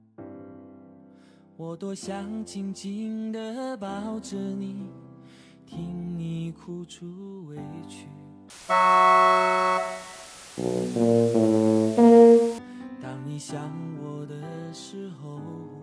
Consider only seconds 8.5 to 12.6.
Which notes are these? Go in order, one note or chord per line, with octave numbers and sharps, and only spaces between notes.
F#3 F#4 E5 C#6
B1
A#2
A2
A#3